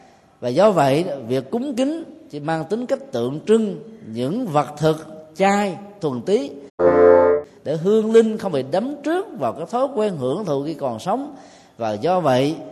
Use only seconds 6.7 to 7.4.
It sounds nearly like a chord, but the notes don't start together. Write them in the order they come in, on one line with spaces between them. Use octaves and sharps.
F2 F3 D3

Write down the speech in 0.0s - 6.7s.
Và do vậy, việc cúng kính chỉ mang tính cách tượng trưng những vật thực chay thuần tí